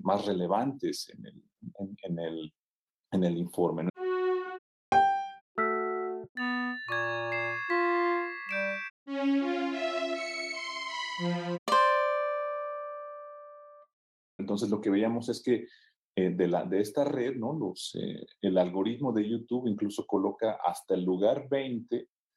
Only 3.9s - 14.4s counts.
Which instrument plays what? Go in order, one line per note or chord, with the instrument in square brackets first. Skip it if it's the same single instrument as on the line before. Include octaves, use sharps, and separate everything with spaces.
[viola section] F#4
[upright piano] G5
[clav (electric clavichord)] A3 [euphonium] F#4 [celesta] E6 F6 B6
[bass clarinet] B3 [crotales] A6 F7
[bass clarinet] A#2 [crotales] C#6 D6 G#6
[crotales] C7 E7
[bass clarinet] F4 [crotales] B6
[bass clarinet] G3 [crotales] G6 D7 E7
[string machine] C#4
F4
E5
C#7
C6
B5
F3
[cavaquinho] C5 D5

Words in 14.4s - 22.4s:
entonces lo que veíamos es que eh, de, la, de esta red, ¿no? Los, eh, el algoritmo de YouTube incluso coloca hasta el lugar 20